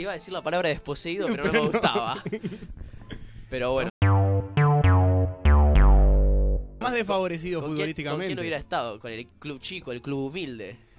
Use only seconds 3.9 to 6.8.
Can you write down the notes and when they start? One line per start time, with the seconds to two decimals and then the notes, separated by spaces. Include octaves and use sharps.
4.02 G2
4.57 D3
4.84 F#2
5.45 D2
5.75 G1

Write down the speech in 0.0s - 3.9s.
iba a decir la palabra desposeído, pero, no me no. gustaba. Pero bueno.